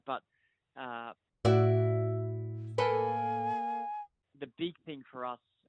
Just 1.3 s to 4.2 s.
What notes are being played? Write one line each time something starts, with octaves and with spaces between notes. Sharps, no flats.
A2 E4 F#4 D5
A#3 A4 B4 G#5